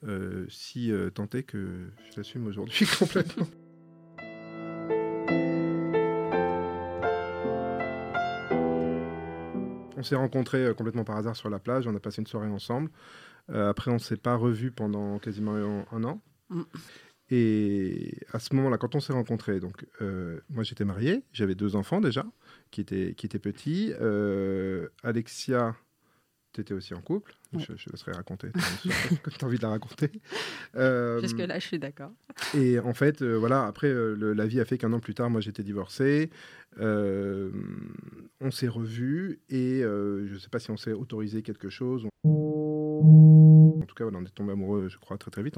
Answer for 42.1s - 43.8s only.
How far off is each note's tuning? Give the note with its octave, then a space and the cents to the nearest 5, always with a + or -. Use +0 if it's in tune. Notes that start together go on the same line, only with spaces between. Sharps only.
D#3 -35
D#3 +10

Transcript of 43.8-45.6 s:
en tout cas, on est tombé amoureux, je crois, très très vite.